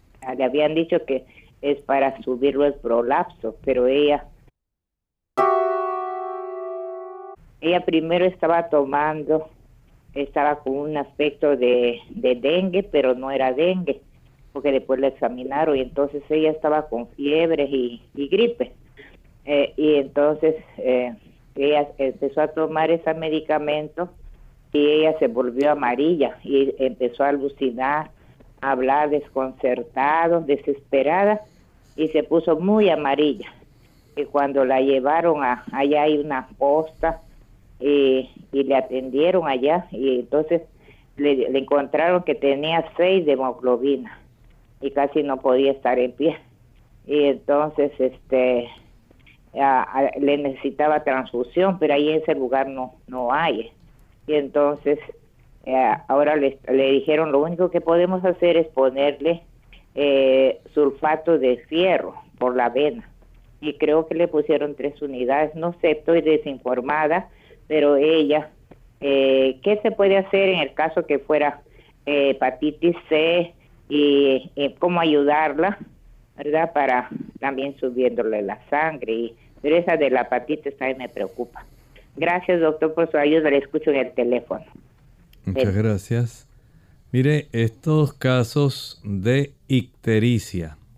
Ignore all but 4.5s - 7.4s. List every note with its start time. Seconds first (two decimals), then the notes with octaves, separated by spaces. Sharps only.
5.37 F#4 G4 E5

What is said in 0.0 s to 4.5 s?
le habían dicho que es para subirlo el prolapso, pero ella